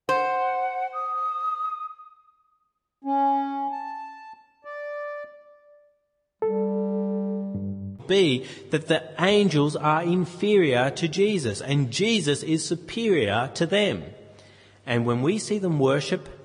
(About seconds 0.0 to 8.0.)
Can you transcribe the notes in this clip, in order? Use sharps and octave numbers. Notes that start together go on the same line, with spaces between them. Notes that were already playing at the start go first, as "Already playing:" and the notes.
C5 F#5
D#6
C#4
A5
D5
G3 A4
G2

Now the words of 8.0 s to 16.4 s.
be that the angels are inferior to Jesus and Jesus is superior to them. And when we see them worship